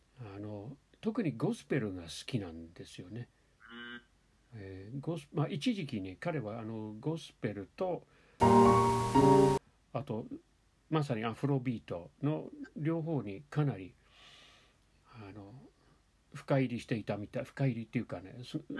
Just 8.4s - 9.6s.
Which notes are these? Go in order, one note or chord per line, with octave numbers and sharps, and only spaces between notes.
A#2 G3 A#5
C#6
C#3 G3 A#5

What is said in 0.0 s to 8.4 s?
あの特にゴスペルが好きなんですよね。うん。えーゴスまあ、一時期に彼はあのゴスペルと